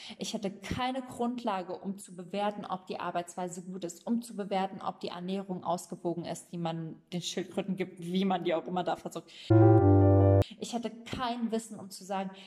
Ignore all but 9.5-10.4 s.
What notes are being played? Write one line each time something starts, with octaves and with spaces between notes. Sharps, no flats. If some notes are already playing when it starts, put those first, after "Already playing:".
Already playing: A2 F4
G4
G2 D4
D5
D5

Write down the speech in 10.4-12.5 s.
Ich hätte kein Wissen, um zu sagen,